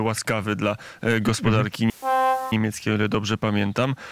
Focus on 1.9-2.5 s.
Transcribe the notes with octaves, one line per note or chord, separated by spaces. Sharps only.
C4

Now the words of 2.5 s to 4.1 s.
niemieckiej, o ile dobrze pamiętam.